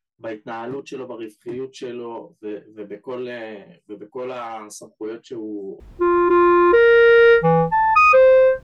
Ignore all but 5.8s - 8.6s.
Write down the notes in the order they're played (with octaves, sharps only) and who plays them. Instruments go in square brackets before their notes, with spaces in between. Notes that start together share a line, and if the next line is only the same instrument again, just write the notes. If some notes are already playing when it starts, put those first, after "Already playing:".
[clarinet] F4
F4
A#4
E3
A5
D#6
C5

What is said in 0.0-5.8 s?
בהתנהלות שלו, ברווחיות שלו ובכל, ובכל הסמכויות שהוא